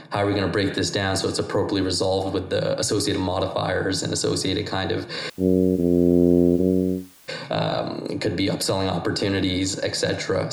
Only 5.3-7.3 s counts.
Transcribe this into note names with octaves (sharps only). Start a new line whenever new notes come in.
F#2
F2
F#2